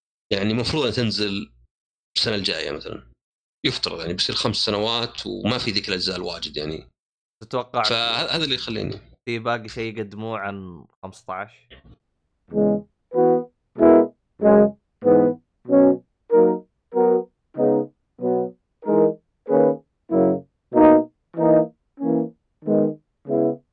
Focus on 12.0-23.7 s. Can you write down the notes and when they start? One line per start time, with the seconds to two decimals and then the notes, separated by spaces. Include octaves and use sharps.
12.51 E2 C#3 G#3
13.14 E3 B3 F#4 B4
13.77 B2 G#3 B3 E4 A#4
14.41 F#2 C#3 G#3
15.04 G#2 E3 B3
15.67 B2 F#3 C#4
16.30 F#3 A#3 D#4 A#4
16.94 F#3 B3 F#4 A#4
17.57 C#3 G#3 B3 D#4
18.21 B2 F#3 B3
18.84 E3 G#3 D#4 A#4
19.47 D#3 A#3 C#4 G#4 B4
20.11 F#2 C#3 F#3 A#3 E4
20.73 B2 A#3 D#4
21.37 E3 A#3 D#4
22.00 E3 A#3 C#4
22.64 D#3 G#3 B3
23.27 C#3 G#3 B3 E4